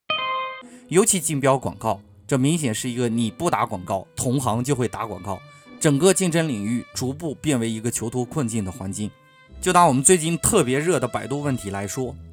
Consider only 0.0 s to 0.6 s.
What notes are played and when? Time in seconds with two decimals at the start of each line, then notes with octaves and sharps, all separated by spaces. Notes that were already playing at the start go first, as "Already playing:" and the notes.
0.10 D#5
0.18 C5